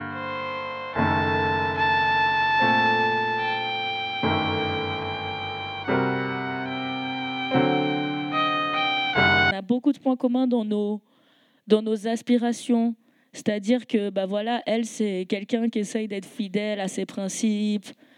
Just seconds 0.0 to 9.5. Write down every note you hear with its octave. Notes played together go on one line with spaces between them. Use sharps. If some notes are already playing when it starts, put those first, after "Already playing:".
Already playing: G2 D3 A#3
C5
F#1 F#2 D#3 A3 A5
A5
A#2 A3 C4
G5
G1 F#2 D#3 A3
G5
C3 G3 C4 F#4 A#4 F#5
G5
D3 F#3 C4
D#5
G5
F#1 F#2 D#3 G3 F#5